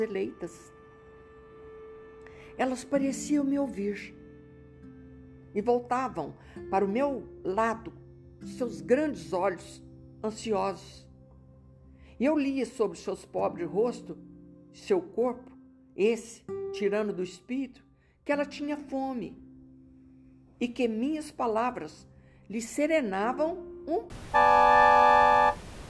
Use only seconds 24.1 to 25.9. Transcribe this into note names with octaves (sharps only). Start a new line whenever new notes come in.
B3 D5 G#5 A5